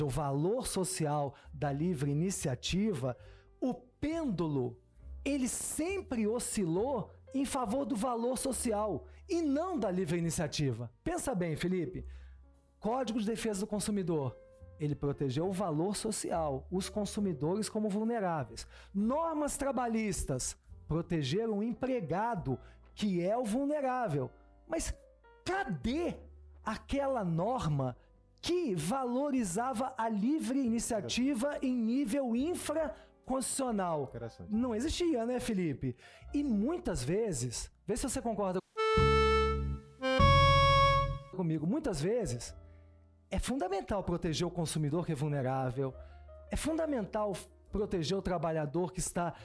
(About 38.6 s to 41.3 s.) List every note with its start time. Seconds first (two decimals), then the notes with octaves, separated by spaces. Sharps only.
38.78 A4
38.97 C#2 C#3
40.02 C4
40.19 F1 D3 C#5